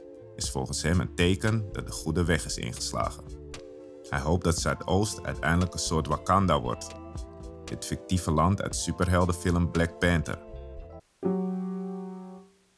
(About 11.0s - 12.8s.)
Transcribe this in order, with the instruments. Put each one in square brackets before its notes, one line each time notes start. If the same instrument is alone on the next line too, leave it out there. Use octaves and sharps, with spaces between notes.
[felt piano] F#3 G4